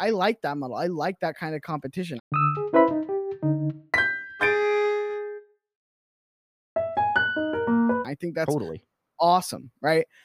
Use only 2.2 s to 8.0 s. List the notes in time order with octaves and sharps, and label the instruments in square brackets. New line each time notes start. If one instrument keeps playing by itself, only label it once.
[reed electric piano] D3 D#6 E6
G#4
C#4 E4 B4 C5 E5 B5
D#4
G4
D3 D#4
[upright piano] G6 B6
[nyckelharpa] G#4 [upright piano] G6 A6 D7
[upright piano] E5
G#5
F#6
D#4
A#4
A#3
B4